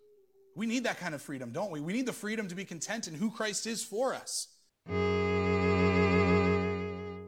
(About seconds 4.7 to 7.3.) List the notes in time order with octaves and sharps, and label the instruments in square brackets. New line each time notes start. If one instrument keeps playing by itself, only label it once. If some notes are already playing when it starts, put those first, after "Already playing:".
[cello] F#2 G#4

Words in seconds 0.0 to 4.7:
We need that kind of freedom, don't we? We need the freedom to be content in who Christ is for us,